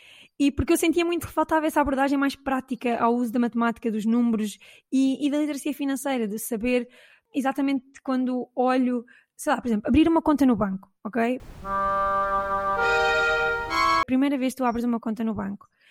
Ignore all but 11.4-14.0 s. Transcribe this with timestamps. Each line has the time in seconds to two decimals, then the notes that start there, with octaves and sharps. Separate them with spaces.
11.63 G3
12.77 G4 A#4 D#5
13.70 E4 C6 C#6